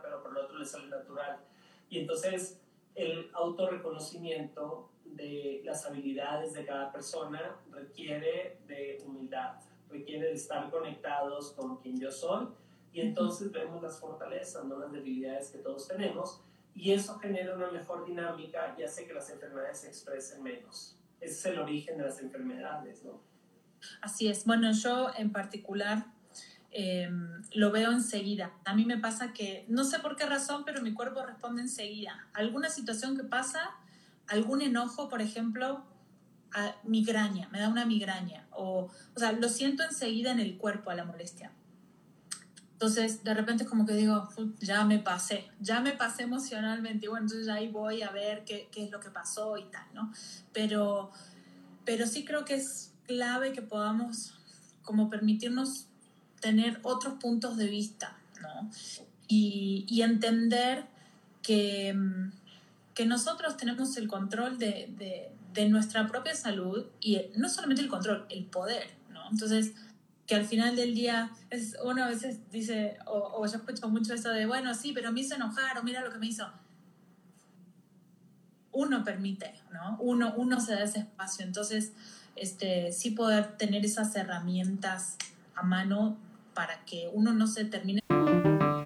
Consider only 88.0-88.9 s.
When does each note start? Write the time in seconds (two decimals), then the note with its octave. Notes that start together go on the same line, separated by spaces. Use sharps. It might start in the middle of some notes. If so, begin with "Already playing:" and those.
88.10 D3 F4
88.21 D#4
88.27 D4
88.32 F3 F4
88.44 D#3 G3 D#4
88.61 D3